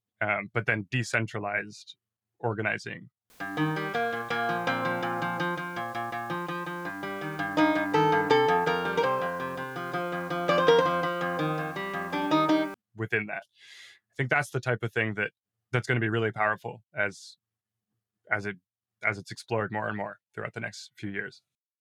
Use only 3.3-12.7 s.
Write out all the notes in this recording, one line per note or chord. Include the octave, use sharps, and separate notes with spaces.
G2
D#3
G3
A#2 A#3
A#2
A#2 A#3
F3
A#2 C4
F3
A#2
F3
F3
F3
A#2
A#2
A#2
F3
F3
F3
G2
G3
D#3
G2
G2 D#4
G2
D#3 A4
G2
C3 A4
F2
F2 A#4
G3
A#4
C3 C5
F2
C3
C3
F3
F3
F2
F3
F2 D5
C5
F2 A#4
C5
F3
F3
F2
D#3
F2
G3
F2
G3 D4
D#3 D#4
G3 D#4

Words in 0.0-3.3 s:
um, but then decentralized organizing